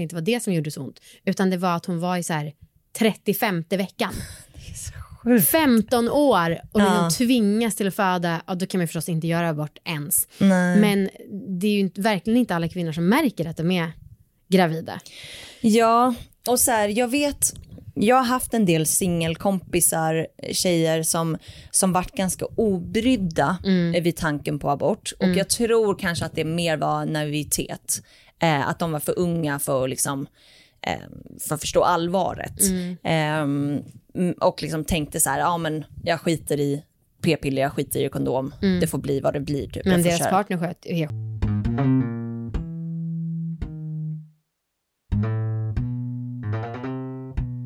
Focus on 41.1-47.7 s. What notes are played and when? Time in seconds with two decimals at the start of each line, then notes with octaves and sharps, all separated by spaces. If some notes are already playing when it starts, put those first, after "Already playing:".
Already playing: A2
41.42 A2
41.47 G#2
41.65 A#2
41.78 C#3
41.83 C3
42.00 A#2
42.54 E3
43.62 D#3
45.12 G#2
45.23 A2
45.77 B2
46.43 G#2
46.53 A2
46.63 A#2
46.74 B2
46.83 C3
47.37 B2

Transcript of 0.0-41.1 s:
inte var det som gjorde så ont, utan det var att hon var i så här 35 veckan. 15 år och när Ja. de tvingas till att föda, ja, då kan man förstås inte göra abort ens. Nej. Men det är ju verkligen inte alla kvinnor som märker att de är gravida. Ja, och så här, jag vet, jag har haft en del singelkompisar, tjejer som, som varit ganska obrydda eh, vid tanken på abort. Och jag tror kanske att det mer var naivitet. Eh, att de var för unga för att liksom, eh, för att förstå allvaret. Ehm, mm, och liksom tänkte så här, ja men jag skiter i p-piller, jag skiter i kondom. Det får bli vad det blir. Typ. Men deras partner sköt,